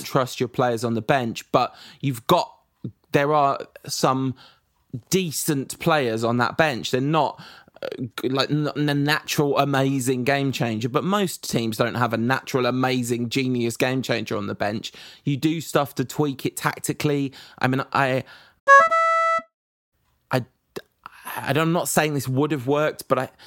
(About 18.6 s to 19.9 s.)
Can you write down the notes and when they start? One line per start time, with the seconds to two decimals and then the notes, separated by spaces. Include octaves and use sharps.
18.68 C#5
18.79 E5
18.91 E5